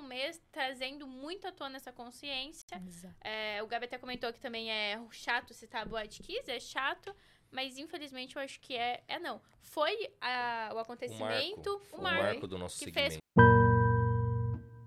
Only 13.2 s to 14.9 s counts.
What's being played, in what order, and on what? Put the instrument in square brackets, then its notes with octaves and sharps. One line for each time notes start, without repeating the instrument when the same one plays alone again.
[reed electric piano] C#2 F#2 A#2 A#4 B5 G6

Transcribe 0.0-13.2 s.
mês trazendo muito à tona essa consciência. É, o Gabi até comentou que também é chato citar a Boate Kiss, é chato, mas infelizmente eu acho que é, é não. Foi a- o O acontecimento, marco, o o marco, marco do nosso que segmento. fez